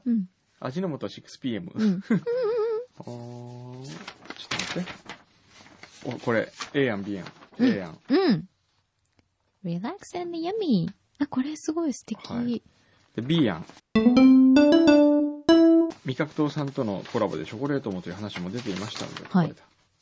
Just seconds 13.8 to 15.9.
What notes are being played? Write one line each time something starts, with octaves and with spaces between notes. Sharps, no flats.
A3
B3
C4
D4
E4
D4
E4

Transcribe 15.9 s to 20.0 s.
味覚糖さんとのコラボでチョコレートもという話も出ていましたので、はいこれだ。